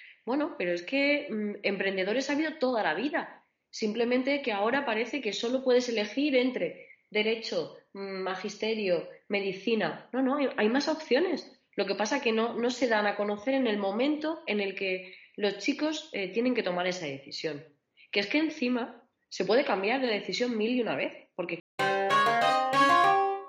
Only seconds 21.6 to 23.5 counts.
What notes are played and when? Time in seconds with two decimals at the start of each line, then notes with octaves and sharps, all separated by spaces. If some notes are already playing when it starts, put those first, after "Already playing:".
21.79 G3 C5
22.10 G#3 C#5
22.26 A#3
22.41 C4 D#5
22.73 C#4 C#5
22.89 F4
23.04 G4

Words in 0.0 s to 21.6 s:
Bueno, pero es que mm, emprendedores ha habido toda la vida. Simplemente que ahora parece que solo puedes elegir entre derecho, mm, magisterio, medicina. No, no, hay, más opciones. Lo que pasa que no, no se dan a conocer en el momento en el que los chicos eh, tienen que tomar esa decisión. Que es que encima se puede cambiar de decisión mil y una vez, porque es